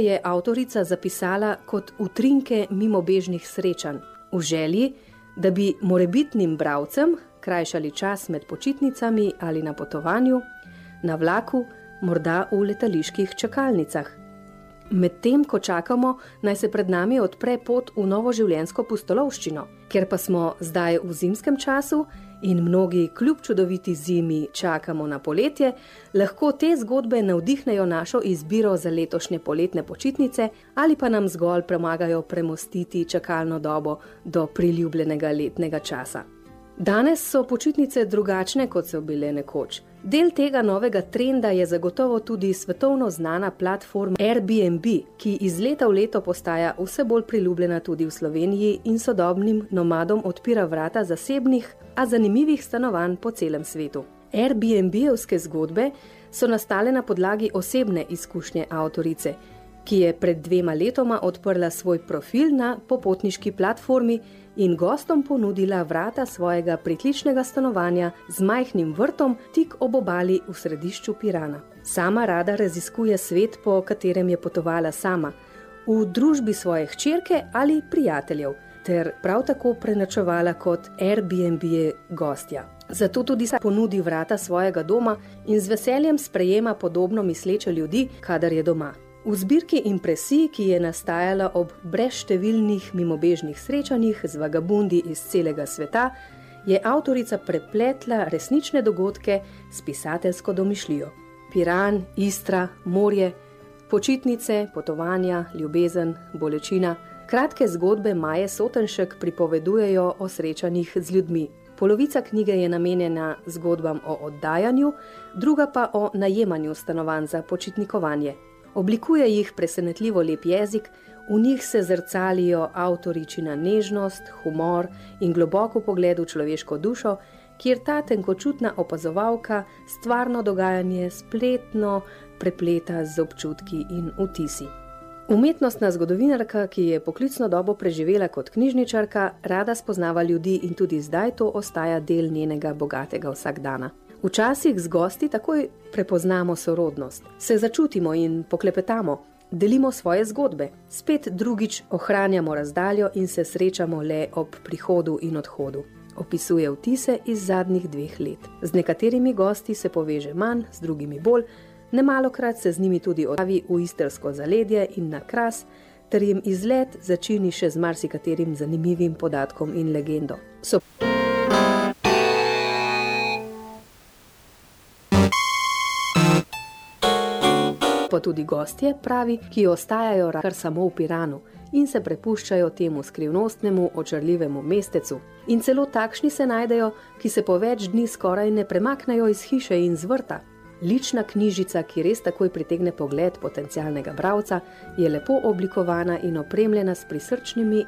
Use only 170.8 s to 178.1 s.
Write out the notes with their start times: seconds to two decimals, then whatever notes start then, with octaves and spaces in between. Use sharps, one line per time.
171.01 C2 A#3 A4 A#4 C5
171.51 G3 G#3 B3 E4
172.05 B2 A3 F#4 G4 G#5 A#5
175.12 F#2 G3
175.32 C6 C#6
176.15 D#3 F3 E6
176.53 A5
177.02 G#3 F#4 A4 A#4 C5 C#5
177.42 D2 C4 C#4 F#4 C6 D6
177.81 B3 C#4 D4 F4 G4 A#4